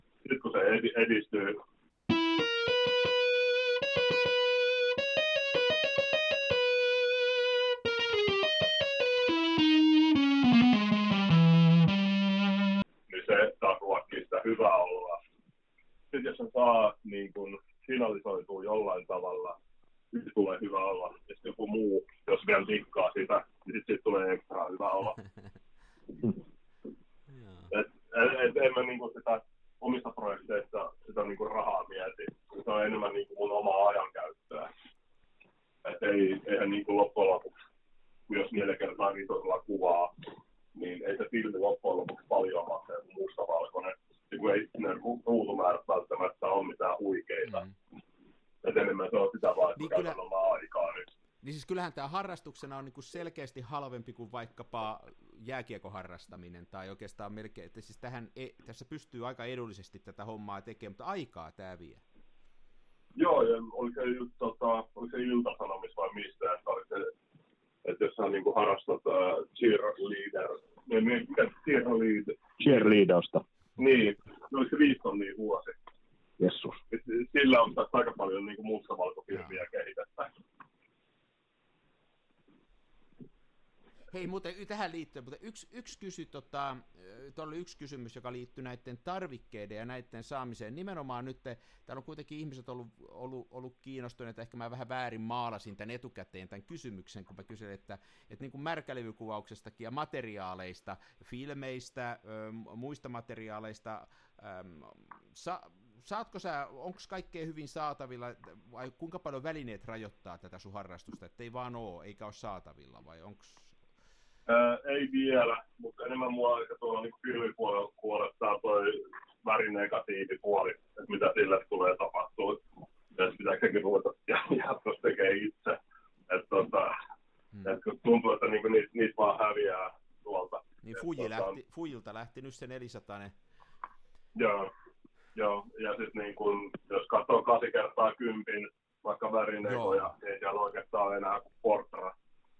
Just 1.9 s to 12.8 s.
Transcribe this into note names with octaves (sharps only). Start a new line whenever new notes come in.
E4
A#4
B4
B4
B4
C#5
B4
B4
B4
C#5
D#5
C#5
B4
D#5
C#5
C#5
D#5
C#5
B4
A#4
A#4
G#4
G4
D#5
D#5
C#5
B4
E4
D#4
C#4
B3
A#3
B3
G#3
G#3
G3
E3
G3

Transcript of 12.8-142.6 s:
niin se taas ruokkii sitä hyvää oloa. Sitten jos se saa niin kuin, finalisoituu jollain tavalla, sitten tulee hyvä olla. Ja sitten joku muu, jos vielä tikkaa sitä, niin sitten sit tulee ekstra hyvä olla. et, et, et, en mä niinku sitä omista projekteista sitä niinku rahaa mieti. Se on enemmän niinku mun omaa ajankäyttöä. Et ei, eihän niinku loppujen lopuksi, jos neljä kertaa viitosella kuvaa, niin ei se filmi loppujen lopuksi paljon maksaa kuin mustavalkoinen. Ja kun ei ne ruutumäärät välttämättä ole mitään huikeita. Mm että enemmän se on sitä vaan, että niin kyllä, omaa aikaa nyt. Niin siis kyllähän tämä harrastuksena on niinku selkeästi halvempi kuin vaikkapa jääkiekoharrastaminen tai oikeastaan melkein, että siis tähän, e, tässä pystyy aika edullisesti tätä hommaa tekemään, mutta aikaa tämä vie. Joo, ja oli se, tota, oli se iltasanomis vai mistä, että, oli se, että jos sä niin harrastat uh, cheerleader, niin mikä cheerleader? Cheerleadausta. Niin, no se viisi tonnia vuosi. Jessus. Sillä on taas aika paljon niin mustavalkofilmiä kehitettä. Hei, muuten tähän liittyen, mutta yksi, yksi, kysy, tota, oli yksi kysymys, joka liittyy näiden tarvikkeiden ja näiden saamiseen. Nimenomaan nyt, täällä on kuitenkin ihmiset ollut, ollut, ollut kiinnostuneita, ehkä mä vähän väärin maalasin tämän etukäteen tämän kysymyksen, kun mä kyselin, että, että niin kuin märkälevykuvauksestakin ja materiaaleista, filmeistä, muista materiaaleista, sa, saatko sä, onko kaikkea hyvin saatavilla, vai kuinka paljon välineet rajoittaa tätä sun harrastusta, että ei vaan oo, eikä ole saatavilla, vai onko ei vielä, mutta enemmän mua ehkä tuolla niin filmipuolella kuolettaa toi värinegatiivipuoli, että mitä sille tulee tapahtua. Ja pitää ehkä ruveta jatkossa tekee itse. Että tota, hmm. et tuntuu, että niinku niitä, niitä vaan häviää tuolta. Niin Fuji tota, lähti, Fujilta lähti nyt sen 400 Joo, joo. ja sitten niin kun, jos katsoo 8 kertaa kympin, vaikka värinekoja, niin ei siellä oikeastaan enää kuin portra